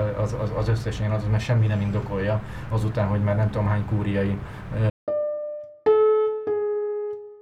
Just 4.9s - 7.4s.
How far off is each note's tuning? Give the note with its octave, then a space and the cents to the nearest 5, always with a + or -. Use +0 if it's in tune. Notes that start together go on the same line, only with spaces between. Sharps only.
D5 +25
A4 -35
G#4 +5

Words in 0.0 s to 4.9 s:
az, az, az összes ilyen az, mert semmi nem indokolja azután, hogy már nem tudom hány kúriai